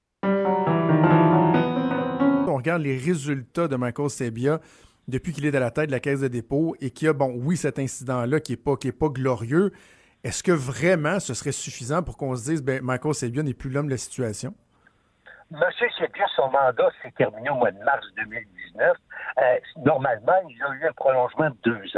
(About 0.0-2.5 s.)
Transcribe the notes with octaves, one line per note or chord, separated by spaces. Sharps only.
G3
F#3
E3
D#3
F3
E3
F#3
B3
C4
B3
C4
C#4